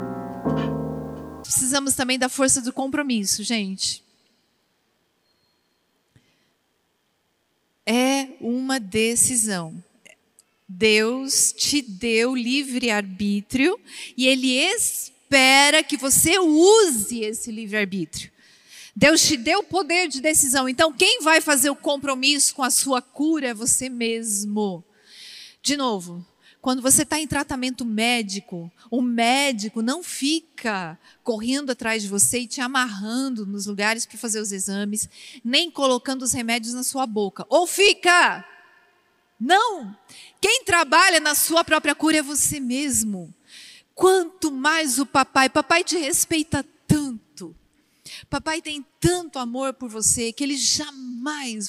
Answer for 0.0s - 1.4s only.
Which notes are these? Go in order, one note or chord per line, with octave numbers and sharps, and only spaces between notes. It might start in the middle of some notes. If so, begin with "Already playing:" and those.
Already playing: B1 B2 G3 C4
D#2 D#3 A3 C4